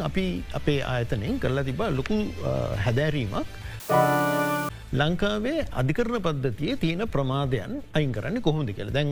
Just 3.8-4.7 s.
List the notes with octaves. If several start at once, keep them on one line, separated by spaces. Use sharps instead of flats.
C#3 F3 D4 A4 D5 D#5 F#5 B5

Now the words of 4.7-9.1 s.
ලංකාවේ අධිකරන පද්ධතිය තියෙන ප්‍රමාදයන් අයින් කරන්න කොහොඳ කියල. දැන්